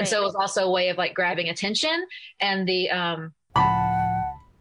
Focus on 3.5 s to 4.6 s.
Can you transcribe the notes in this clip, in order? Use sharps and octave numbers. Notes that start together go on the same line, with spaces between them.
C#2 A2 F3 F#5 A5 B5